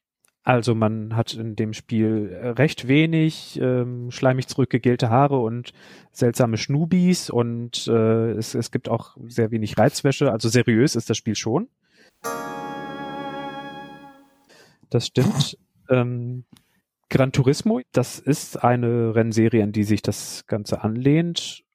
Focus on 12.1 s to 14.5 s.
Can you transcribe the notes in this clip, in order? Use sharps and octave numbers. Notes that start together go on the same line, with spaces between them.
D2 D#3 F#3 A#3 C#4 D#5 G#5 D#6